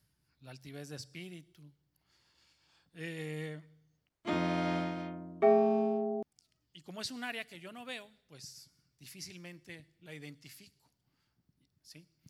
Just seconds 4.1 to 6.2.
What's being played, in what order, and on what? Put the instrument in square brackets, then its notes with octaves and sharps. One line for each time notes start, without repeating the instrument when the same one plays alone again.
[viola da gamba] F2 D#4 F4
[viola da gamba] A3 [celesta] G#4 E5 G5